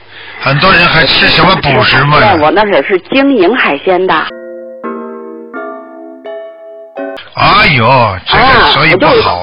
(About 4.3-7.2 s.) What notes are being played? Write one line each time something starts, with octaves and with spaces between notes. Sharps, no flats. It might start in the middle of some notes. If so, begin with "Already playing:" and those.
Already playing: A#3 F4 C5 E5
A#3 E4 G4 A#4
C4 E4 G#4 E5
G#4 E5 G#5
C#4 G4 C#5 E5 G5